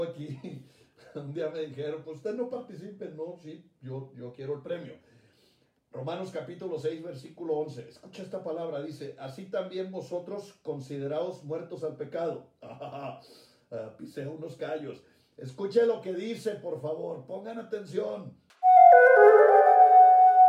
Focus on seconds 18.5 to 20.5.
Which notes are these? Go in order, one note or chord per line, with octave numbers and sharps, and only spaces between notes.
F#5
F5
B4
C5
G#4
A4
D5
G5
F#5
F#5